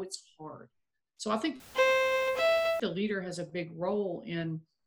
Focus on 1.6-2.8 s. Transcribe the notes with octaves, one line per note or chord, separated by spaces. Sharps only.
C5
E5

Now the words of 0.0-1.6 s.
it's hard. So I think